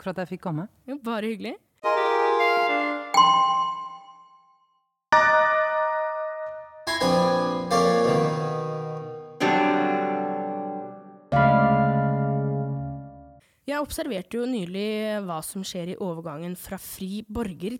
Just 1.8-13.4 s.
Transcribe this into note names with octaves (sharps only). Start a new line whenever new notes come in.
F4 G#4 A#4 D#5
G4
F5
D4
G5 C6
D#5 A#5 D6 F#6 A6
E4 G#5 A#5 C6
A#1 C4 D4 B4 G#5
F2 A#2 A#3 C#4 D5 F5
B2 D#3
B2 D3 F#3 G3 C4 D4
D2 C#3 G#3 D5 F5 B5